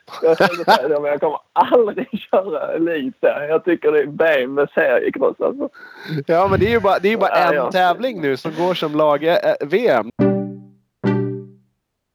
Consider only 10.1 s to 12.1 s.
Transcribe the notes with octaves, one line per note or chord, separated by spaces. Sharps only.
B2 G3 D4 G4
B2 G3 D4 G4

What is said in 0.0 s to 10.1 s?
jag tänkte säga det, men jag kommer aldrig köra elitserie. Jag tycker det är B med seriecross alltså. Ja, men det är ju bara, det är bara Ja, en ja. tävling nu som går som lag-VM.